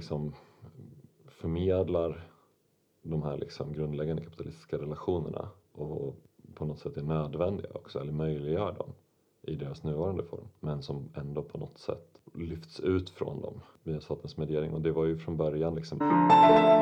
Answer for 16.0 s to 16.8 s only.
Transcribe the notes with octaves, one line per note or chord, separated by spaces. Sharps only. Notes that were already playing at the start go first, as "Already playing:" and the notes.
Already playing: D3 A#5
F3
D3 A5
E5
A3
E5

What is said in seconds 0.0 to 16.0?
liksom förmedlar de här liksom grundläggande kapitalistiska relationerna och på något sätt är nödvändiga också, eller möjliggör dem i deras nuvarande form men som ändå på något sätt lyfts ut från dem via statens mediering och det var ju från början liksom